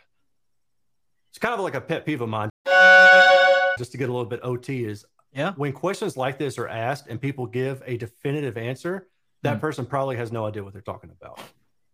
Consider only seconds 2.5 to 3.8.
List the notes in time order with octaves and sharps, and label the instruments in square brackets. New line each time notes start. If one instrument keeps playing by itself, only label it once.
[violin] C#5 F#5